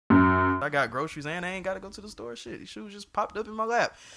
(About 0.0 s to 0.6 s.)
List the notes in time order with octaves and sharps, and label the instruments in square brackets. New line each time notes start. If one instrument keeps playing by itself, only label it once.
[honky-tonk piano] F#2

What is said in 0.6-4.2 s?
I got groceries and I ain't got to go to the store. Shit, these shoes just popped up in my lap.